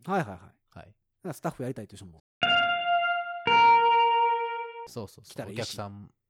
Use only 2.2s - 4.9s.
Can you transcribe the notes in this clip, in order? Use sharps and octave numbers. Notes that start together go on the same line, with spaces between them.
F5
A#4